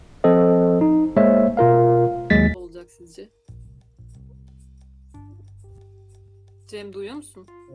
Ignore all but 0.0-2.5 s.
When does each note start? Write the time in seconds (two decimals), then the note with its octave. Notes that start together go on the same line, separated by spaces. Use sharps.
0.24 F3 C4 A4 C5 D#5
0.81 D#4
1.17 G#3 A#3 C5 C#5 E5
1.57 B2 F4 A#4 F5
2.30 D#2 F#3 G#3 A6 B6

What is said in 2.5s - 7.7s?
olacak sizce? Cem duyuyor musun?